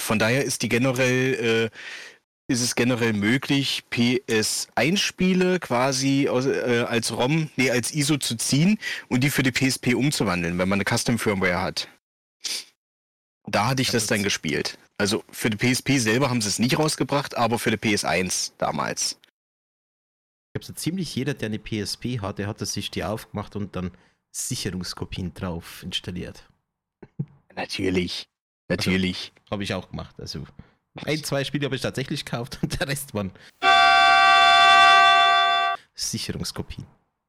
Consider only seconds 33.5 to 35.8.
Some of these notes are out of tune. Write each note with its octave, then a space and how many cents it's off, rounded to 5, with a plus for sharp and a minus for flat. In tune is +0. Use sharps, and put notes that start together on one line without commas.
G4 -25 F5 +0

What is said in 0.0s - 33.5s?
Von daher ist die generell, äh, ist es generell möglich, PS1-Spiele quasi aus, äh, als ROM, nee, als ISO zu ziehen und die für die PSP umzuwandeln, wenn man eine Custom-Firmware hat. Da hatte ich das dann gespielt. Also für die PSP selber haben sie es nicht rausgebracht, aber für die PS1 damals. Ich habe so ziemlich jeder, der eine PSP hatte, hat das sich die aufgemacht und dann Sicherungskopien drauf installiert. Natürlich. Natürlich. Also, habe ich auch gemacht. Also ein, zwei Spiele habe ich tatsächlich gekauft und der Rest waren